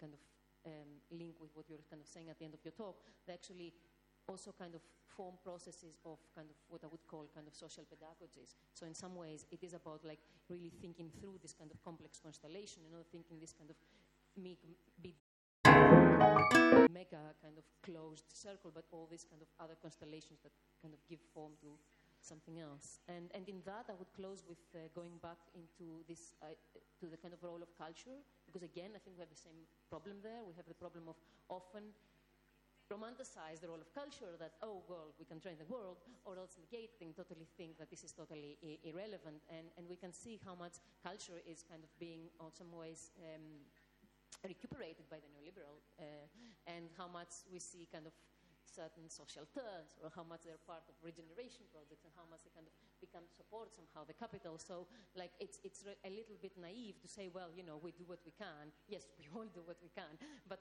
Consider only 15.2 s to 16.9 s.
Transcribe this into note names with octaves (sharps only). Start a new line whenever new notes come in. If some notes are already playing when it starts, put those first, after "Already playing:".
G1 C#2 D#3 G#3 A3 B6
E2 F3 C4
D#5 F#5 G#5
D6 C#7
B3 E4
C4 A#4